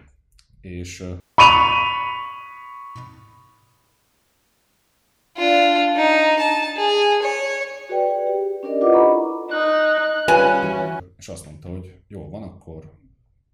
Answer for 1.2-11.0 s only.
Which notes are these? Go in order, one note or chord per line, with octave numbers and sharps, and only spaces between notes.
B5 C#6 D#7 F7
D4 F4
D#4
A5
G#4 G#5
C#5
F#4 G#4 B4 D5 G5
G4
C#4 D4 G4 A#4 D5 D#5
E4 F4 B4 D#5 F#5 D6
A4 D#5 A#5 B5 C#6
D#4 F#6
G3 C#4 F4 B4 G#5
E3 F#4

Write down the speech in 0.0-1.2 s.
És,